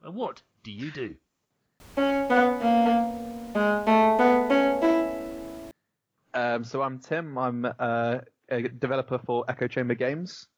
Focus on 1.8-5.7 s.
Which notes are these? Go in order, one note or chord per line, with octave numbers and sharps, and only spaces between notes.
C#4
B3
A#3
G#3
A3
B3
C#4
E4